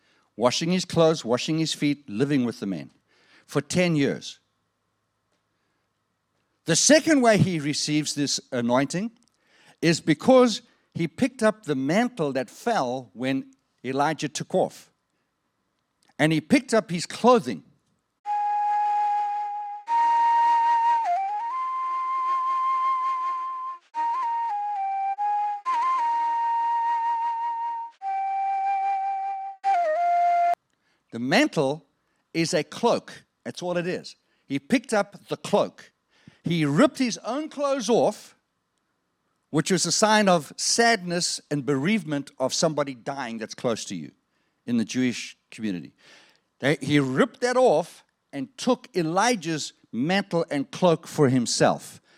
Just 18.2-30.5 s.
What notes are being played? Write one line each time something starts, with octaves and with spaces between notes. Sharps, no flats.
G#5
A#5
F5
G5
G#5
A#5
C6
A#5
C6
A#5
G#5
G5
G#5
C6
A#5
C6
A#5
G5
G5
F5
D#5
F5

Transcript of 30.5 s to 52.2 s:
The mantle is a cloak, that's all it is. He picked up the cloak. He ripped his own clothes off, which was a sign of sadness and bereavement of somebody dying that's close to you in the Jewish community. He ripped that off and took Elijah's mantle and cloak for himself.